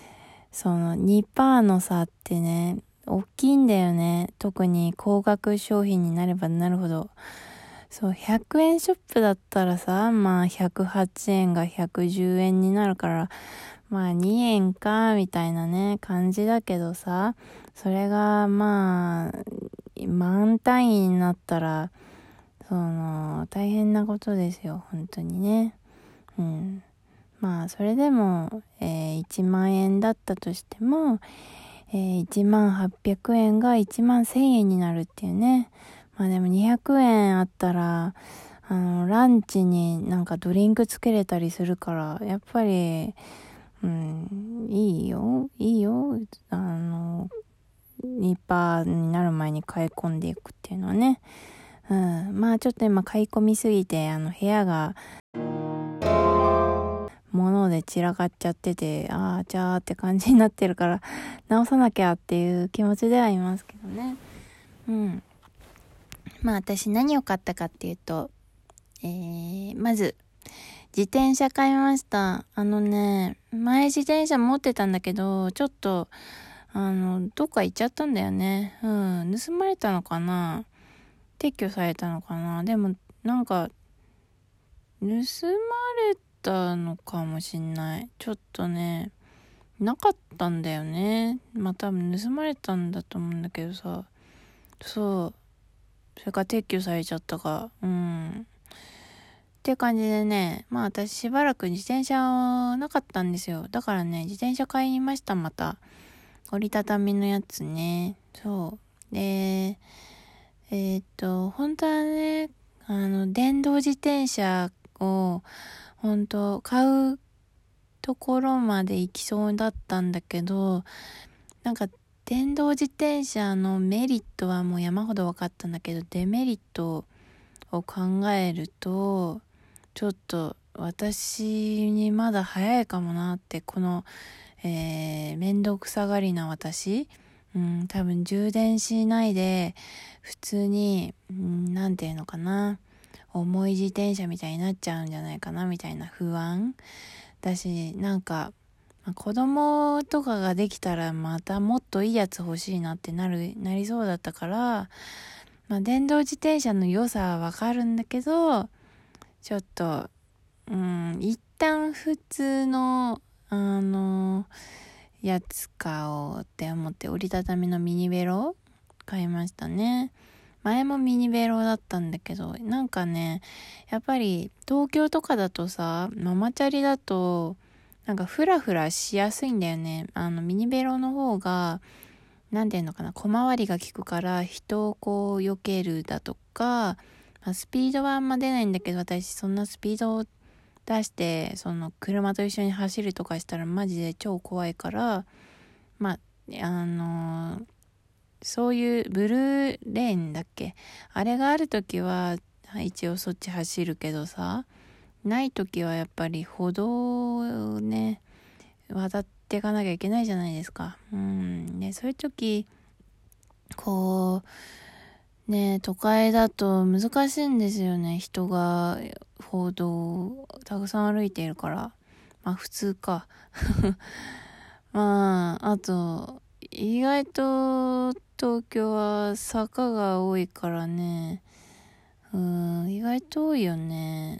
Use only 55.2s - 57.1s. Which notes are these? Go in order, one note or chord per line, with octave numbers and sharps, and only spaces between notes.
A#2 D#3
E2 F3 G#3 A3 C#4 C5 D#5 E5
G5 D6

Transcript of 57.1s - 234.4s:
物で散らかっちゃってて、ああ、じゃあって感じになってるから、直さなきゃっていう気持ちではいますけどね。うん。まあ私何を買ったかっていうと、えー、まず、自転車買いました。あのね、前自転車持ってたんだけど、ちょっと、あの、どっか行っちゃったんだよね。うん。盗まれたのかな？撤去されたのかな？でも、なんか、盗まれたのかもしんない。ちょっとね、なかったんだよね。まあ多分盗まれたんだと思うんだけどさ。そう。それから撤去されちゃったか。うん。って感じでね、まあ私しばらく自転車なかったんですよ。だからね、自転車買いました、また。折りたたみのやつね。そう。で、えーっと、本当はね、あの、電動自転車を、本当買うところまで行きそうだったんだけど、なんか電動自転車のメリットはもう山ほど分かったんだけど、デメリットを考えると、ちょっと私にまだ早いかもなって、この、えー、面倒くさがりな私、うん、多分充電しないで、普通に、うん、なんていうのかな、重い自転車みたいになっちゃうんじゃないかな、みたいな不安だし、なんか、ま、子供とかができたらまたもっといいやつ欲しいなってなる、なりそうだったから、まあ、電動自転車の良さはわかるんだけど、ちょっと、うん、一旦普通の、あの、やつ買おうって思って折りたたみのミニベロ買いましたね。前もミニベロだったんだけど、なんかね、やっぱり東京とかだとさ、ママチャリだと、なんかフラフラしやすいんだよね。あのミニベロの方が、なんていうのかな、小回りが効くから人をこう避けるだとか、まあ、スピードはあんま出ないんだけど、私そんなスピードを出して、その車と一緒に走るとかしたらマジで超怖いから、まあ、あのー、そういうブルーレーンだっけ？あれがある時は、一応そっち走るけどさ、ない時はやっぱり歩道をね、渡っていかなきゃいけないじゃないですか。うん。で、そういう時、こう、ね都会だと難しいんですよね。人が歩道をたくさん歩いているから。まあ普通か。まあ、あと、意外と東京は坂が多いからね。うん、意外と多いよね。